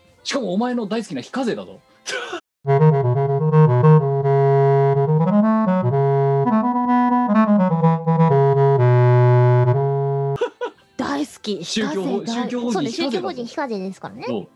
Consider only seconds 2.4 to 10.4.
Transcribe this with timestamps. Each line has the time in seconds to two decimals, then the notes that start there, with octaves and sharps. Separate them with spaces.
2.67 C#3
2.79 D#3
2.92 C#3
3.03 B2
3.15 C#3
3.28 C#3
3.40 D#3
3.51 D#3
3.67 B2
3.83 D#3
3.99 C#3
4.23 C#3
4.95 C#3
5.07 D#3
5.19 E3
5.26 F#3
5.31 G#3
5.43 A3
5.67 F#3
5.84 B2
5.91 C#3
6.46 B3
6.51 A3
6.63 B3
6.74 B3
6.87 B3
7.11 B3
7.28 G#3
7.34 A3
7.46 G#3
7.58 F#3
7.70 E3
7.82 E3
8.06 E3
8.18 E3
8.30 C#3
8.54 C#3
8.78 B2
9.65 B2
9.74 C#3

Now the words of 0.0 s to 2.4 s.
しかもお前の大好きな非課税だぞ